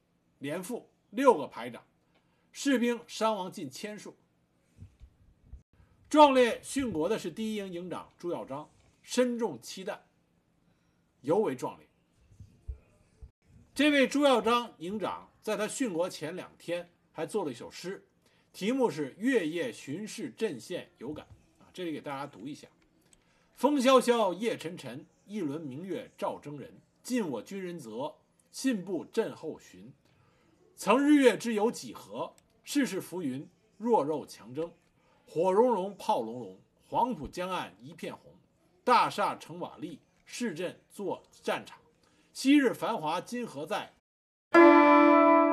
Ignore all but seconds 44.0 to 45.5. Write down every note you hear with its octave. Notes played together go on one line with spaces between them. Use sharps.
D4 E4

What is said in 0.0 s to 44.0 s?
连副，六个排长，士兵伤亡近千数。壮烈殉国的是第一营营长朱耀章，身中七弹，尤为壮烈。这位朱耀章营长在他殉国前两天还做了一首诗。题目是“月夜巡视阵线有感”啊，这里给大家读一下：“风萧萧，夜沉沉，一轮明月照征人。尽我军人责，信步阵后巡。曾日月之有几何？世事浮云，弱肉强争。火融融，炮隆隆，黄浦江岸一片红。大厦成瓦砾，市镇作战场。昔日繁华今何在？